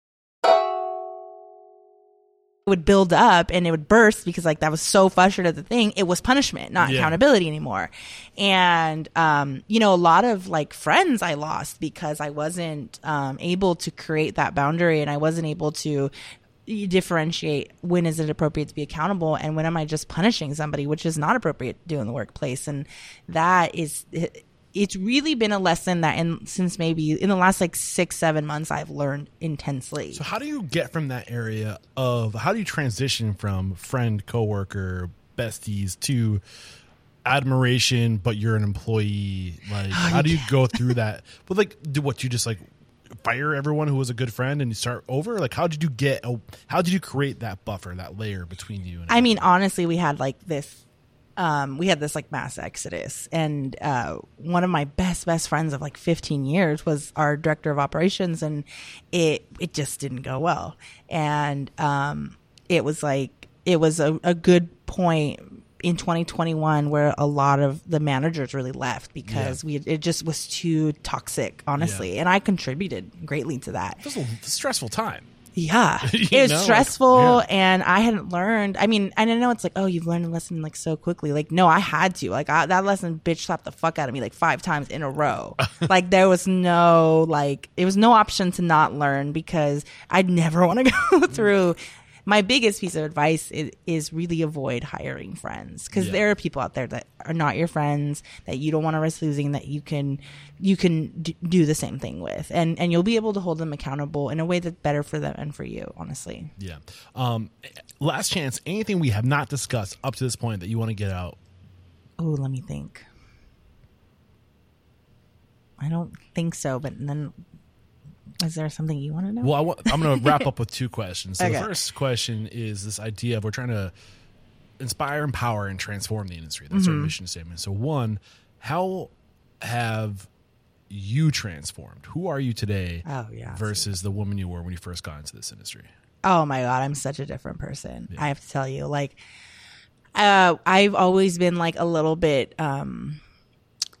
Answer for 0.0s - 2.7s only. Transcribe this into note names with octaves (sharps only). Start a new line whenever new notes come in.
F#4 G#4 E5 F#5 G5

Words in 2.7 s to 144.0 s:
would build up and it would burst because like that was so frustrated at the thing, it was punishment, not Yeah. accountability anymore. And um, you know, a lot of like friends I lost because I wasn't um, able to create that boundary and I wasn't able to differentiate when is it appropriate to be accountable and when am I just punishing somebody, which is not appropriate to do in the workplace. And that is, it's really been a lesson that in, since maybe in the last like six, seven months, I've learned intensely. So how do you get from that area of how do you transition from friend, coworker, besties to admiration, but you're an employee? Like, how do you go through that? But like, do what you just like fire everyone who was a good friend and you start over? Like, how did you get? A, how did you create that buffer, that layer between you? And I mean, honestly, we had like this. Um, we had this like mass exodus, and uh, one of my best best friends of like 15 years was our director of operations, and it it just didn't go well, and um, it was like it was a, a good point in 2021 where a lot of the managers really left because we it just was too toxic, honestly, Yeah. and I contributed greatly to that. it was a stressful time. Yeah. It was know, like, stressful yeah. and I hadn't learned. I mean, and I know it's like, oh, you've learned a lesson like so quickly. Like, no, I had to. Like, I, that lesson bitch slapped the fuck out of me like five times in a row. like, there was no, like, it was no option to not learn because I'd never want to go mm. through. My biggest piece of advice is, is really avoid hiring friends because Yeah. there are people out there that are not your friends that you don't want to risk losing that you can you can d- do the same thing with and and you'll be able to hold them accountable in a way that's better for them and for you honestly Yeah. Um, last chance. Anything we have not discussed up to this point that you want to get out? oh let me think i don't think so but then is there something you want to know Well, I wa- I'm going to wrap up with two questions. So Okay. the first question is this idea of we're trying to inspire, empower, and transform the industry. That's Mm-hmm. our mission statement. So one, how have you transformed? Who are you today Oh, yeah. versus the woman you were when you first got into this industry? oh my god i'm such a different person i have to tell you like uh i've always been like a little bit um